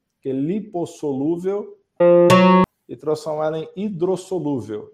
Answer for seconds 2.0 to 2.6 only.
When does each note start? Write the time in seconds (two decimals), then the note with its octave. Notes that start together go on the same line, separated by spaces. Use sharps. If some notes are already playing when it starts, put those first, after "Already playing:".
Already playing: F3
2.30 F#3